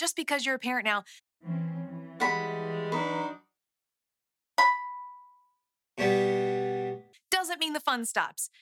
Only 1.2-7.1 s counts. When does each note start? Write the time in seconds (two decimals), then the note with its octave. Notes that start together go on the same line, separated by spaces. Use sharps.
1.43 E3 C4 C#4
1.86 E3
2.20 G3 G#3 F#5 B5
2.92 F#3 D4 D#4 B4
4.58 B5
5.98 B2 G3 B3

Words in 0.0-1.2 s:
just because you're a parent now